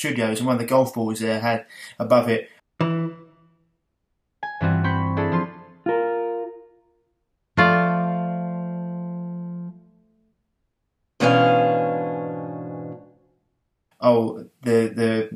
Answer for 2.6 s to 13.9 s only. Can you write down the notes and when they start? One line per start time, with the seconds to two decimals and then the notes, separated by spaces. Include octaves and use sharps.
2.81 E3
4.43 G#5
4.60 G2 E3 G3 C4 F4 F#4
4.84 C4 B5 C#6 G6
5.17 D4 E4 G#4 A4
5.32 F3 F4 C6
5.86 F4 A#4
7.57 F3 A3 F4 D5
11.20 G#2 B2 E3 C#4 D4 F5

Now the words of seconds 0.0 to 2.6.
Studios and one of the golf balls there had above it.